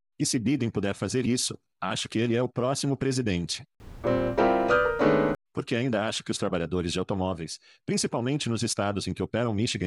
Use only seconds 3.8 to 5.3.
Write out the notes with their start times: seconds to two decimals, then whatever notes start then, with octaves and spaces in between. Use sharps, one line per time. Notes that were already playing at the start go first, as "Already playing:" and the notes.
4.04 A#2 G3 C4
4.37 G3 C4 E4 F4 G4 A#4
4.68 B4 D5 D#6 F6 G6
4.85 A#4
4.99 D#3 G#3 A3 B3 C#4 D4